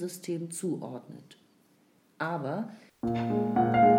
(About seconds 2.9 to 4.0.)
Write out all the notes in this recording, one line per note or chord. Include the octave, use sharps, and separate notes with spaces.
A#2
G#3
A#2 F#5
F5
G#3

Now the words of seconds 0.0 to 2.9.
System zuordnet. Aber